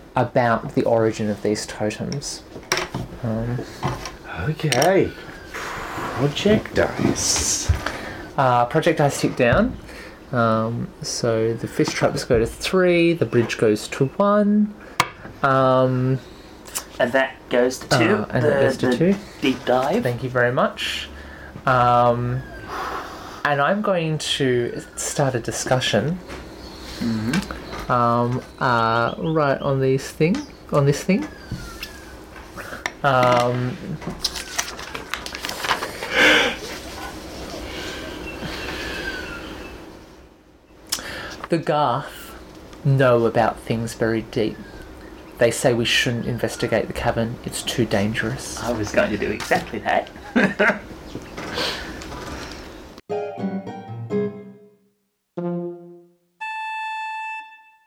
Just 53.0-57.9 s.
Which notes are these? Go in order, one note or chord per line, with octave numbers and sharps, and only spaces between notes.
G#4 D5 D#5 F5 G5 G#5
F#3 G3 A#3 C#4 F#4
A#4 F#5 G5
A#2
C3 G3 G#4 C5 E5
F3
A5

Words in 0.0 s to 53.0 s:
about the origin of these totems. Um, Okay. Project Dice. Uh, project dice tick down. Um, so the fish traps go to three, the bridge goes to one. Um, and that goes to two Uh, and that goes to two. deep dive thank you very much. Um, and I'm going to start a discussion. Um, uh, right on this thing, on this thing. Um, the Garth know about things very deep. They say we shouldn't investigate the cavern, it's too dangerous. I was going to do exactly that.